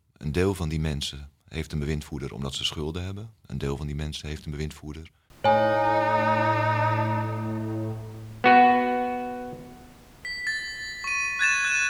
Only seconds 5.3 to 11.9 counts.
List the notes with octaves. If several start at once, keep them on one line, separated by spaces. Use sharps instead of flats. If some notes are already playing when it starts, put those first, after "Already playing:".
A2 D#4 C#5 G#5
B3 F#4 B4
B6
A6
C#6 D#7
F#6 G#6 A6 E7
F#6 D#7